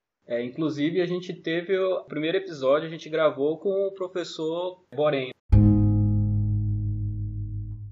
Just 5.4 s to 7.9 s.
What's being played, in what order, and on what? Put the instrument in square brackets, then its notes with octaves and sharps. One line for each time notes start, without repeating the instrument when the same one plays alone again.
[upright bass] G1 G#2